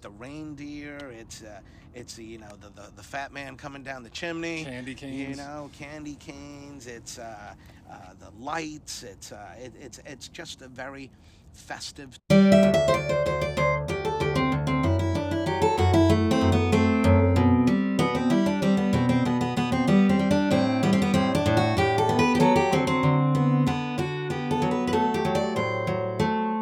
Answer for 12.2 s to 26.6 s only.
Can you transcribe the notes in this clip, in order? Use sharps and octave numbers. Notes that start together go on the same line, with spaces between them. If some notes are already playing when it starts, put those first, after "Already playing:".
G3 D5
E5
D2
E5
C5
D2 D5
C5
D2 C5
D5
D2 C5
D2 G4
A4
D2 G4
C4
D2
C4
F#2 E4
E4
F#2 D4
E4
F#3 G4
A4
F#2 F#4
E4
A3
C4
F#2
B3
A3 C4
F#2
B2
G3
B2 B3
C4
G3 E4
D4
G3 C4
B3
B2 C4
C4
B2 B3
B3
B2 B3
C4
G3 B3
C4
G3
D4
A2 C4
G3 B3
C4
B3
A2 C4
D4
A2
F#4
A2 G4
A4
B3
B4
G4
F#3 A4
G4
D3 C4
C4
D3
B3
D3 B3
D3 F#4
B3 G4
A4
F#3
B4
B4
A3 A4
G4
F#3
D5
A2 C5
F#3
A3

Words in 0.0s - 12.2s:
the reindeer. It's uh, it's the you know the, the the fat man coming down the chimney. Candy canes. You know, candy canes. It's uh, uh, the lights. It's uh, it, it's it's just a very festive